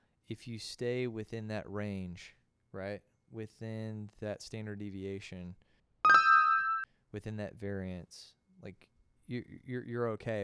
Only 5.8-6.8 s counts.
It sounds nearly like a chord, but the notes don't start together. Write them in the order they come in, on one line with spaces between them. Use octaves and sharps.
D#6 G6 E6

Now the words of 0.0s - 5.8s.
If you stay within that range, right, within that standard deviation,